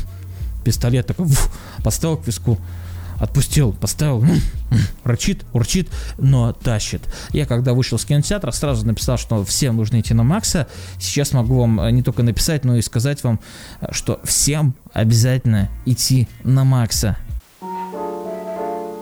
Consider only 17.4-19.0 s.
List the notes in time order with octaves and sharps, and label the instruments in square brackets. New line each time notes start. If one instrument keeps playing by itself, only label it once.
[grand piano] F#3 [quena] A#5
[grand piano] A3 D4 F4 G#4 [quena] A5
[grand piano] F#3 [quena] E5
[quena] E5
[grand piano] A3 D4 F4 G#4 [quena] F5